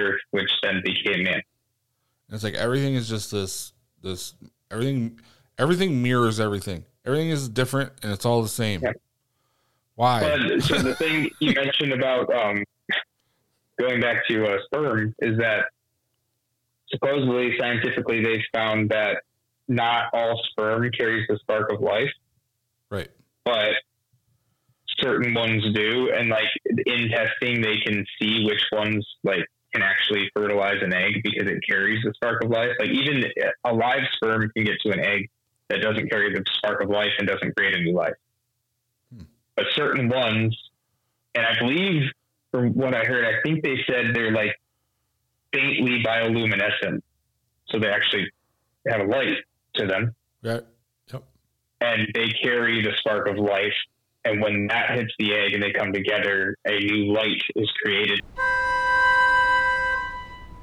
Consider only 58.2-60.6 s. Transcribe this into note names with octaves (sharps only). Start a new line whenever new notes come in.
C5 B5